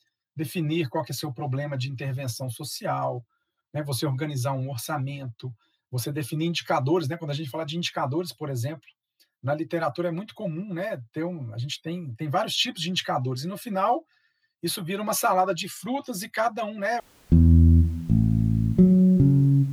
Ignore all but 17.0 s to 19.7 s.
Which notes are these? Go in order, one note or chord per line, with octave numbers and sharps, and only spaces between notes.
E2
A1
F#3
C#3